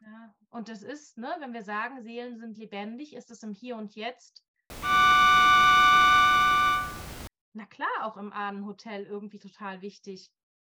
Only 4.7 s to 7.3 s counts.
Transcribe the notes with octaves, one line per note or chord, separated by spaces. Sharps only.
F#5 D6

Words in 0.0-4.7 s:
Ja, und das ist, ne, wenn wir sagen, Seelen sind lebendig, ist es im Hier und Jetzt,